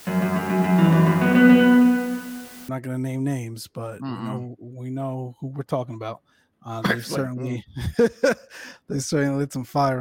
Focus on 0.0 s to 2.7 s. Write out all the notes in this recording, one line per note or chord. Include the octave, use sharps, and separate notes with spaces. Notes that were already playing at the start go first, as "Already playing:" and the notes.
F#2
F#2
F#2
F#2
F#2
E3
F#2
F#2
B3
B3
B3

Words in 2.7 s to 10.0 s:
not going to name names, but you Mm-mm. know, we know who we're talking about. Uh, they Excellent. certainly they certainly lit some fire